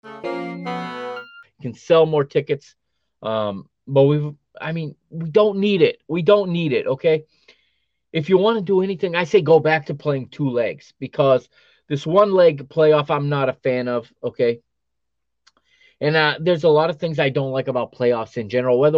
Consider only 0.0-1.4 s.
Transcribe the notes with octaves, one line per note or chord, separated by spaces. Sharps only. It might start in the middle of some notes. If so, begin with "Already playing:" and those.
C#3 A3
F3 A#3 C#4 C7
B2 A3 B3
F6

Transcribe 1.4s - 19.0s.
you can sell more tickets. Um, but we've, I mean, we don't need it. We don't need it. Okay. If you want to do anything, I say go back to playing two legs because this one leg playoff I'm not a fan of. Okay. And uh, there's a lot of things I don't like about playoffs in general, whether